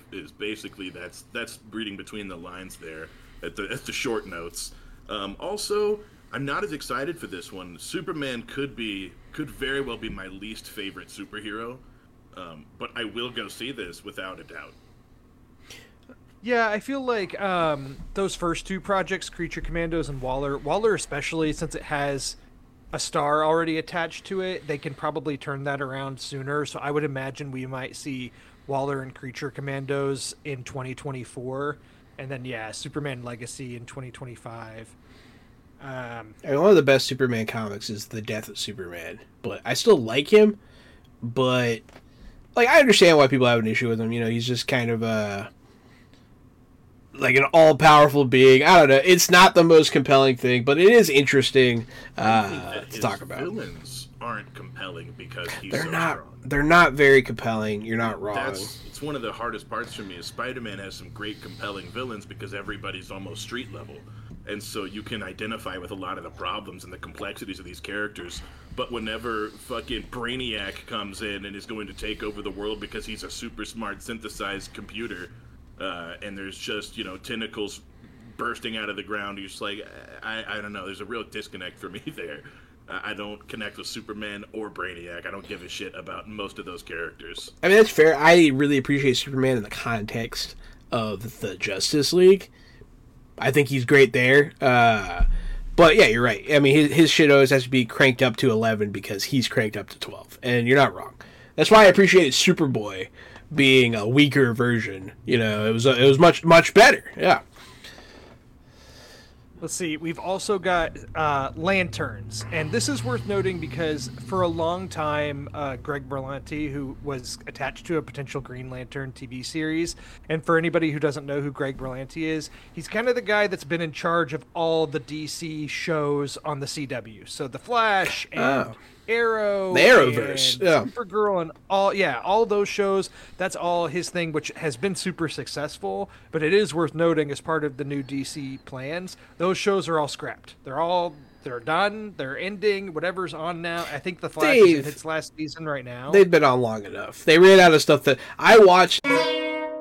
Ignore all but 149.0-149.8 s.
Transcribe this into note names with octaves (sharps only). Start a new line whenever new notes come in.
C#4
B4
D#4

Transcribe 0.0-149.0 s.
Is basically that's that's reading between the lines there at the at the short notes. Um, also, I'm not as excited for this one. Superman could be could very well be my least favorite superhero, um, but I will go see this without a doubt. Yeah, I feel like um, those first two projects, Creature Commandos and Waller, Waller especially, since it has a star already attached to it, they can probably turn that around sooner. So I would imagine we might see Waller and Creature Commandos in 2024, and then yeah, Superman Legacy in 2025. Um, I mean, one of the best Superman comics is The Death of Superman, but I still like him. But like, I understand why people have an issue with him. You know, he's just kind of a like an all-powerful being. I don't know. It's not the most compelling thing, but it is interesting uh, that to talk about. Villains aren't compelling because he's They're so not. strong. They're not very compelling. You're not wrong. That's it's one of the hardest parts for me. Is Spider-Man has some great compelling villains because everybody's almost street level, and so you can identify with a lot of the problems and the complexities of these characters. But whenever fucking Brainiac comes in and is going to take over the world because he's a super smart synthesized computer, uh, and there's just you know tentacles bursting out of the ground, you're just like, I, I don't know. There's a real disconnect for me there. I don't connect with Superman or Brainiac. I don't give a shit about most of those characters. I mean, that's fair. I really appreciate Superman in the context of the Justice League. I think he's great there. Uh, but yeah, you're right. I mean, his, his shit always has to be cranked up to 11 because he's cranked up to 12. And you're not wrong. That's why I appreciated Superboy being a weaker version. You know, it was it was much much better. Yeah. Let's see. We've also got uh, lanterns, and this is worth noting because for a long time, uh, Greg Berlanti, who was attached to a potential Green Lantern TV series, and for anybody who doesn't know who Greg Berlanti is, he's kind of the guy that's been in charge of all the DC shows on the CW. So the Flash and Oh. Arrow, The Arrowverse, yeah. Supergirl, and all yeah, all those shows. That's all his thing, which has been super successful. But it is worth noting as part of the new DC plans, those shows are all scrapped. They're all they're done. They're ending. Whatever's on now. I think the Flash is Dave, its last season right now. They've been on long enough. They ran out of stuff that I watched.